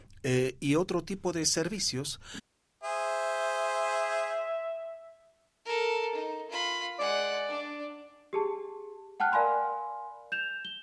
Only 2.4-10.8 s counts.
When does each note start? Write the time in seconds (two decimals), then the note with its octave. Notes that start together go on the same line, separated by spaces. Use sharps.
2.83 G#4 C5 E5
5.65 A4 A#4
6.15 D#4
6.50 F4 B5
6.99 G#3 D5 F#5
7.48 D4
8.33 G4 G#4 A5
9.20 F#5 G5 A5 F6 F#6
9.32 A#4 D5 F5 G#5 B5 C6
10.32 G6 E7 F7
10.65 G7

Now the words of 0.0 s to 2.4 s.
y otro tipo de servicios.